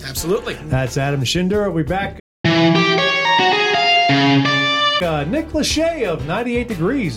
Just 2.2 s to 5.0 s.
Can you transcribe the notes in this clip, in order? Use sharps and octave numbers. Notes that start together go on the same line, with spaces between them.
E3
G4
C#5
A#5
F#4
G#4
F5
C#3
D5